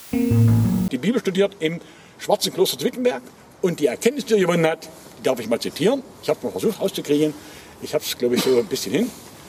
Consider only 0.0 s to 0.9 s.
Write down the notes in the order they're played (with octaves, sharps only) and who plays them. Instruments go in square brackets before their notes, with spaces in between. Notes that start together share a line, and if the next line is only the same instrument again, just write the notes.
[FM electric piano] A#3 [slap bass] C4
[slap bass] A2
A1
F#3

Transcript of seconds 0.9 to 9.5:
die Bibel studiert im Schwarzen Kloster zu Wittenberg. Und die Erkenntnis, die er gewonnen hat, die darf ich mal zitieren. Ich habe mal versucht rauszukriegen. Ich habe es, glaube ich, so ein bisschen hin.